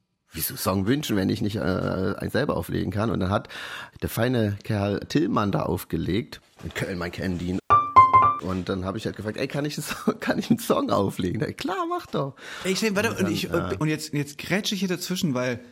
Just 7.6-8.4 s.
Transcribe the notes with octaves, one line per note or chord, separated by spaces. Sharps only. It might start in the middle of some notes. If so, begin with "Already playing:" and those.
D6
C6
C6
D6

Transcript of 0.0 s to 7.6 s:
wieso Song wünschen, wenn ich nicht äh, einen selber auflegen kann? Und dann hat der feine Kerl Tillmann da aufgelegt. In Köln, kennt ihn.